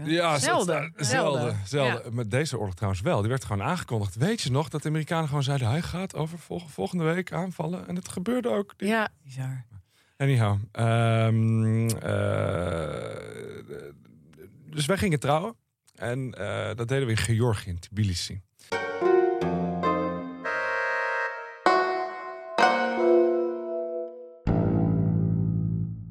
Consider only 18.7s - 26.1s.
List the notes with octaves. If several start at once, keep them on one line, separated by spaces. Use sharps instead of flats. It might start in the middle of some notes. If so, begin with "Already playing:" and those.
A#4 C#5 F#5 G5
F4 F#4
F2
D#4 A4 C5
A#4 C5 C#5 D#5 E5
F#4 E5 C6
A#3 C5 F#5
F4 B4 E5
A1 G2